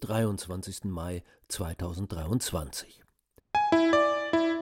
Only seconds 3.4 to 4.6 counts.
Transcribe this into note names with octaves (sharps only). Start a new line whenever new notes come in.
G#5
E4
D5
E4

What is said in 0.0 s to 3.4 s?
23. Mai 2023.